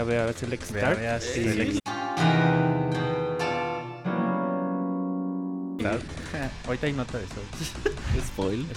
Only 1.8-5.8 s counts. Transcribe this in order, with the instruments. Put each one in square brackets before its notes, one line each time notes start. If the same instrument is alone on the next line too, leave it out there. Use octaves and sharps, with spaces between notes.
[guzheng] C#4 F4 G4
E2 C3 D#3 B4 A#5
B2 G5
F4 A4 D5 A5
[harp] F#3 G3 A#3 B3 C#4 E4